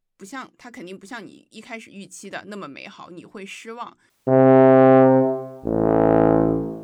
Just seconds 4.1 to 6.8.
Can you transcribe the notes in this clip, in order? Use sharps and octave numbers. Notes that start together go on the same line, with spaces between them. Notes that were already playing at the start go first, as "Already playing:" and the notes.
C3
A1